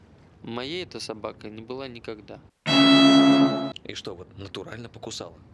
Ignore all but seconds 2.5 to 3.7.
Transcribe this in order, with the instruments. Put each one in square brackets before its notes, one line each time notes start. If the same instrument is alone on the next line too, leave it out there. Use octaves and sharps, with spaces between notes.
[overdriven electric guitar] D2 C#3 [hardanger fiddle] E5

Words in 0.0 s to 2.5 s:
Моей эта собака не была никогда.